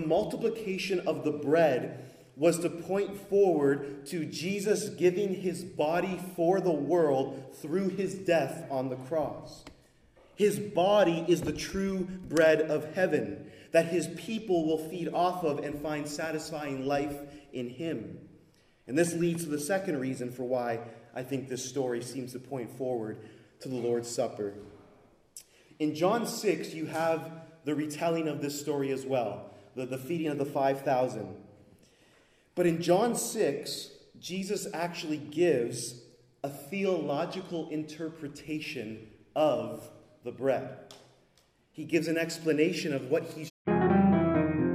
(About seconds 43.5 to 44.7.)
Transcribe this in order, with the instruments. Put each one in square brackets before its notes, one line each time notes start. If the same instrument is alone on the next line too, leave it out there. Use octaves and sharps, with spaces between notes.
[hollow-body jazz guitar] F2 C#3 F3 G#3 G#4
F#4
G3 G4
E3 E4
D#3 D#4
C3 F3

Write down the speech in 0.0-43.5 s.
multiplication of the bread was to point forward to Jesus giving his body for the world through his death on the cross. His body is the true bread of heaven that his people will feed off of and find satisfying life in him. And this leads to the second reason for why I think this story seems to point forward to the Lord's Supper. In John 6, you have the retelling of this story as well, the, the feeding of the 5,000. But in John 6, Jesus actually gives a theological interpretation of the bread. He gives an explanation of what he's